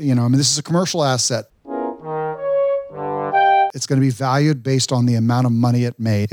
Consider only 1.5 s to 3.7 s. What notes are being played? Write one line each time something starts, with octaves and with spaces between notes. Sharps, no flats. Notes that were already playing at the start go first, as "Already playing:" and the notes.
B3 C#4 E4 F4 G#4 A#4
D#3
C#5
G2 D3
G4 D#5 F5 G5